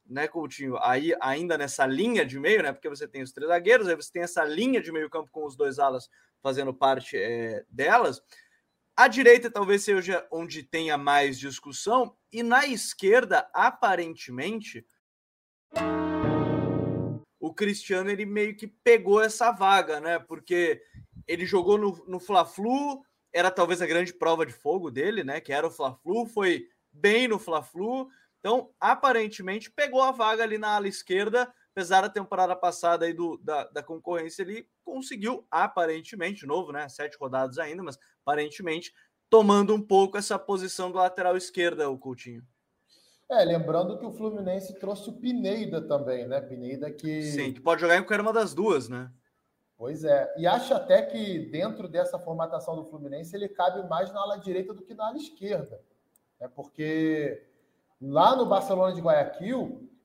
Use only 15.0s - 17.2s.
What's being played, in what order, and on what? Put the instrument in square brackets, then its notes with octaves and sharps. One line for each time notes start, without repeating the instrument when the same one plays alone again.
[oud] F2 C#4 E5 [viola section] D#4 A4
[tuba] F#2 [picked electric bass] A#2 D3 D#3